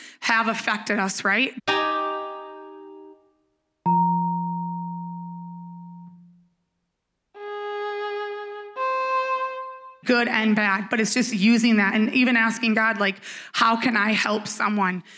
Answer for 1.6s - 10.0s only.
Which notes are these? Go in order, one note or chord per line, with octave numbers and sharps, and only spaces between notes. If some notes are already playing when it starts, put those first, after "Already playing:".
D#4 G4 G5 G#5 A#5
F3 A#5
G#4
C5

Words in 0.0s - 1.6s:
have affected us, right?